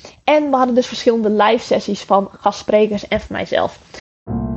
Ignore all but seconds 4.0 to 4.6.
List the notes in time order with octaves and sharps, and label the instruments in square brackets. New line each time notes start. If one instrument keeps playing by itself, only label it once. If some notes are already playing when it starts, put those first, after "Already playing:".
[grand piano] C2 A#2 A3 C4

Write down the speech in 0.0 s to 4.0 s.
En we hadden dus verschillende live sessies van gastsprekers en van mijzelf.